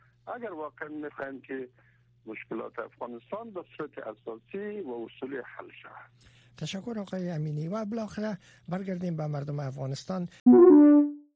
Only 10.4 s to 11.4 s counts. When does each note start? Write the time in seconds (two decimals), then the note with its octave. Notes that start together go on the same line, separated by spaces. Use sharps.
10.46 B3
10.52 F#4
10.58 F4
10.64 F#4
10.70 D4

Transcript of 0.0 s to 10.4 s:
اگر واقعا می‌خواین که مشکلات افغانستان به صورت اساسی و اصولی حل شود. تشکر آقای امینی. و بالاخره برگردیم به مردم افغانستان.